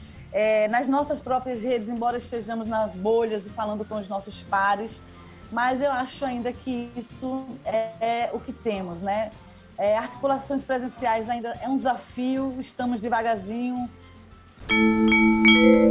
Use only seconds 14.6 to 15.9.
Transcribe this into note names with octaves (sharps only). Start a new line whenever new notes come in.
A3 E4 A4
A3 E4
A3 E4
B4
C5
D5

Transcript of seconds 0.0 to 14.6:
é, nas nossas próprias redes, embora estejamos nas bolhas e falando com os nossos pares, mas eu acho ainda que isso é, é o que temos, né? É, articulações presenciais ainda é um desafio, estamos devagarzinho,